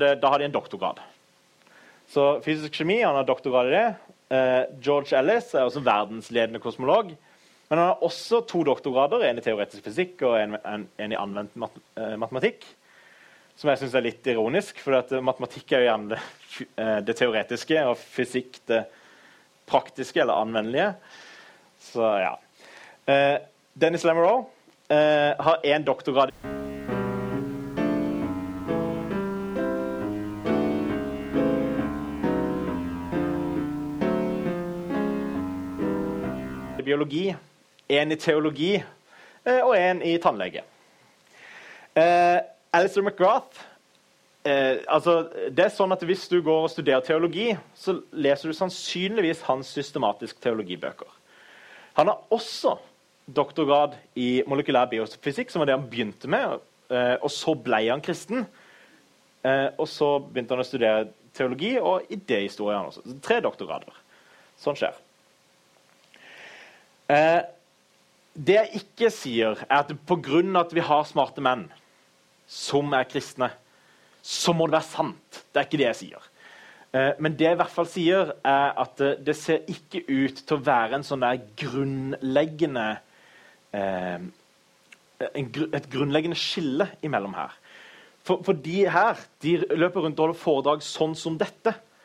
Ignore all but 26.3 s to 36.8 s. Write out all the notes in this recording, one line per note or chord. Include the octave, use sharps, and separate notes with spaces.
C#2
B2 G3
C#3
F3 A3 D4
F#2
C#3 E3 A3
G3
C4 E4
G#2
E3 A3 D4 F#4
C#2
C#3 E3 A3 C4
D2
C#3 F#3 B3 D#4
F2
D3 F3
D3
F#3 A3 C4
F3
G#3 C#4
F#2
D#3 G3 B3
C2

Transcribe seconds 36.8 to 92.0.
i biologi, én i teologi og én i tannlege. Alistair McGrath Eh, altså, det er sånn at Hvis du går og studerer teologi, så leser du sannsynligvis hans systematiske teologibøker. Han har også doktorgrad i molekylær biofysikk, som var det han begynte med. Eh, og så ble han kristen. Eh, og så begynte han å studere teologi og idéhistorie. Tre doktorgrader. Sånn skjer. Eh, det jeg ikke sier, er at pga. at vi har smarte menn som er kristne, så må det være sant. Det er ikke det jeg sier. Eh, men det jeg i hvert fall sier, er at eh, det ser ikke ut til å være en sånn der grunnleggende eh, Et grunnleggende skille imellom her. For, de her de løper rundt og holder foredrag sånn som dette.